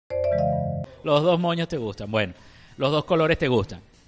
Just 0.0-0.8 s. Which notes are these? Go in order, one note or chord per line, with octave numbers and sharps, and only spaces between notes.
F2 C5 D5
D5 E5
C#3 E3 G#3
D#5 F5
G2